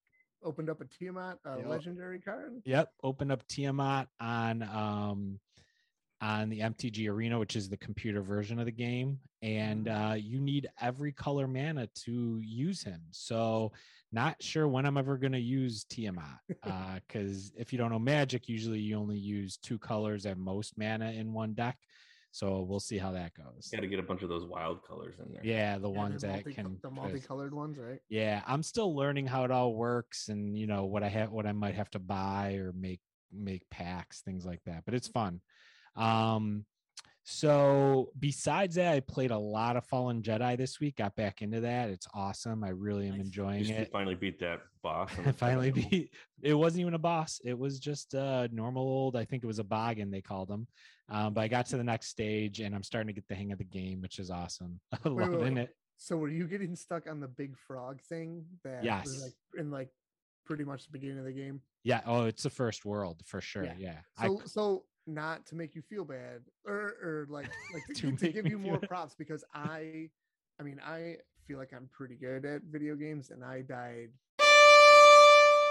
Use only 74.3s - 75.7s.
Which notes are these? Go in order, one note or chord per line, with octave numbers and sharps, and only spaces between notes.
D5